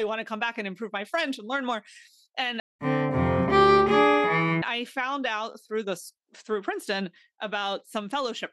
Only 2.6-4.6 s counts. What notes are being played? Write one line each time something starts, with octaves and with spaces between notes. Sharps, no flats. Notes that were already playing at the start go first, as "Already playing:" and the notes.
D3 C4
F2 C3
D2 G4
D4 G#4
E3